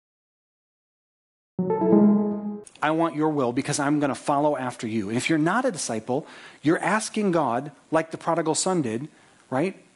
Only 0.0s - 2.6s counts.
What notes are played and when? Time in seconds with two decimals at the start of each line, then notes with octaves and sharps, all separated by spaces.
1.59 F#3
1.70 A4
1.81 E4
1.92 G#3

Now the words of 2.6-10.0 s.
I want your will because I'm going to follow after you. And if you're not a disciple, you're asking God, like the prodigal son did, right,